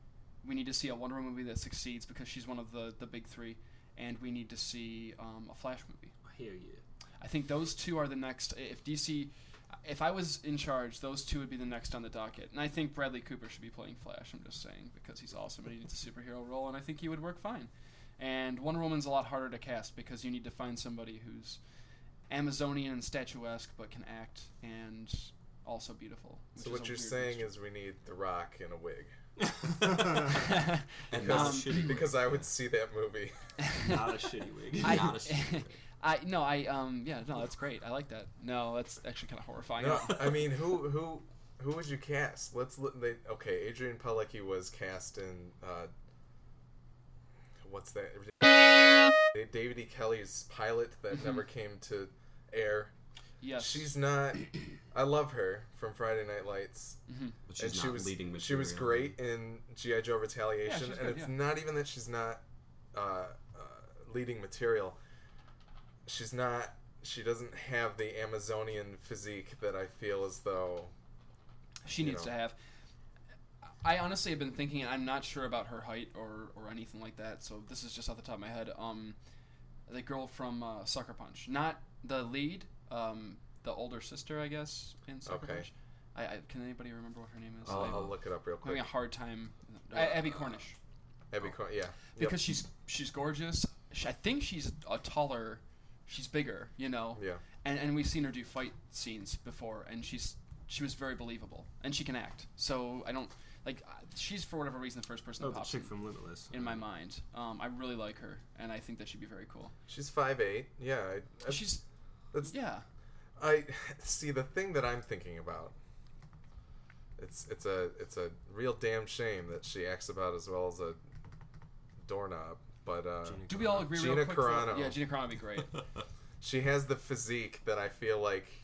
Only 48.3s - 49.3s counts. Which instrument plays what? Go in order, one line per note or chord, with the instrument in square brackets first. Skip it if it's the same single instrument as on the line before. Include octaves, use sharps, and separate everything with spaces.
[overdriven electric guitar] C#4 [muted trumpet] B4 [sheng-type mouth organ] D#5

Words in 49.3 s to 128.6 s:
David E. Kelley's pilot that Mhm. never came to air. Yes. She's not. I love her from Friday Night Lights, hmm But she's and not she was leading she was great in GI Joe Retaliation, she's and good, it's yeah. not even that she's not uh, uh, leading material. She's not. She doesn't have the Amazonian physique that I feel as though. She needs know. to have. I honestly have been thinking. I'm not sure about her height or or anything like that. So this is just off the top of my head. Um, the girl from uh, Sucker Punch, not the lead. Um, the older sister, I guess, in Sucker Okay. Punch. I, I can anybody remember what her name is? I'll, I'm I'll look it up real quick. having a hard time. Uh, Abbie Cornish. Abbie, Cor- yeah, because she's she's gorgeous. She, I think she's a taller, she's bigger, you know. Yeah. And and we've seen her do fight scenes before, and she's she was very believable, and she can act. So I don't like uh, she's for whatever reason the first person Oh, that the pops chick in, from Limitless. in my mind. Um, I really like her, and I think that she'd be very cool. she's five eight. Yeah, I, I, She's that's yeah. I see the thing that I'm thinking about. It's it's a it's a real damn shame that she acts about as well as a doorknob. But uh, Do we all agree? real Gina quick for- Carano. yeah, Gina Carano would be great. she has the physique that I feel like